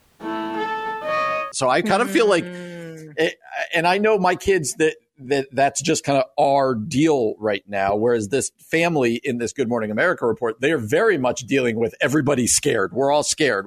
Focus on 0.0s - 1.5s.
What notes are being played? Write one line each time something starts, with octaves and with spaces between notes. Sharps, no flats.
A3 E4
A4
C#5 D#5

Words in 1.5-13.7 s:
So I kind of feel like, it, and I know my kids that that that's just kind of our deal right now. Whereas this family in this Good Morning America report, they are very much dealing with everybody scared. We're all scared.